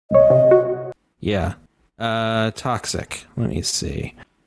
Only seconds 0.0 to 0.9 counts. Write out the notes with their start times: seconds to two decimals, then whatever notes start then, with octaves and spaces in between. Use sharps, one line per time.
0.11 C2 C#5 D#5
0.30 C3
0.51 F#4